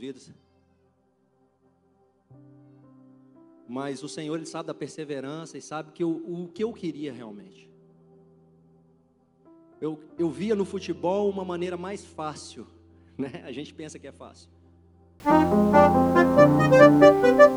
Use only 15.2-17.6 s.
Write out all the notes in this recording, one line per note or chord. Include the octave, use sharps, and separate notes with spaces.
D4
F2 D#4
G#3
F2 D4
C4
C4 F4
D3 D5
D3 D#5
C5
D3 D5
G4 D5
C4 B4
D5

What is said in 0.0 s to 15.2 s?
vidas. Mas o Senhor ele sabe da perseverança e sabe que eu, o que eu queria realmente. Eu, eu via no futebol uma maneira mais fácil né? A gente pensa que é fácil.